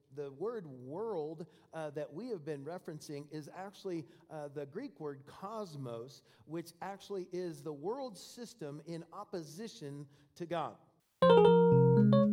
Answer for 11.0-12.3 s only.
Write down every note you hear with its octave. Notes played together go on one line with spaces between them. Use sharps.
F3 C5
A#4
G#4
F3 A#4
C3
G#3
C#5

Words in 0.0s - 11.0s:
the word world uh, that we have been referencing is actually uh, the Greek word cosmos, which actually is the world system in opposition to God.